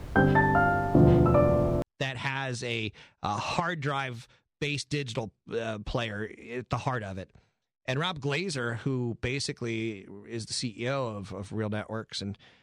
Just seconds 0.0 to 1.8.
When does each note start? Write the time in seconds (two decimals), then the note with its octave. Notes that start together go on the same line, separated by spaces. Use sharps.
0.15 G2 D3 G3 C4 G5 G6
0.35 A5 A6
0.55 F5 F6
0.95 E1 D2 D3 F3
1.26 E6
1.34 D5 D6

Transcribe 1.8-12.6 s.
that has a, a hard drive based digital uh, player at the heart of it. And Rob Glaser, who basically is the CEO of, of Real Networks and